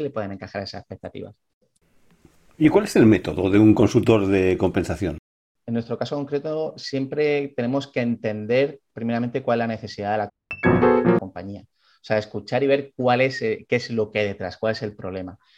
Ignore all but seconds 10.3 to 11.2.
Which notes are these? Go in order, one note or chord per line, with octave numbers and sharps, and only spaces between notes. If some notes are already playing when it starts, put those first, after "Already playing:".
E7
G#1 F#2 B2 F3 G#6 C#7
B3 F#4 G#4 A4 B4 C5
A#2 F3 F#3 A#3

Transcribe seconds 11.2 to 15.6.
compañía. O sea, escuchar y ver cuál es, eh, qué es lo que hay detrás, cuál es el problema.